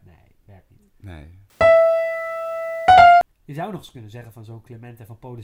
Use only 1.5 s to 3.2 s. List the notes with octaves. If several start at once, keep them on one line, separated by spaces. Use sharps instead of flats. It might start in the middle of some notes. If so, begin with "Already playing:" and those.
E5
F#5
F5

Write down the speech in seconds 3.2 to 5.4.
Je zou nog eens kunnen zeggen van zo'n Clement en van Polen...